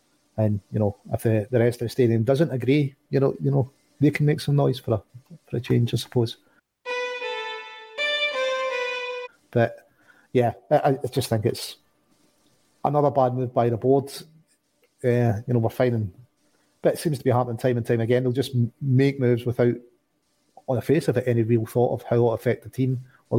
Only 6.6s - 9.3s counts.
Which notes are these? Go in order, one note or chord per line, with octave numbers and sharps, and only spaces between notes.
B4
A4
D5
C5
B4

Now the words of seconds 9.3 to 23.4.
But yeah, I, I just think it's another bad move by the board. Uh, you know, we're finding but it seems to be happening time and time again. They'll just make moves without, on the face of it, any real thought of how it'll affect the team or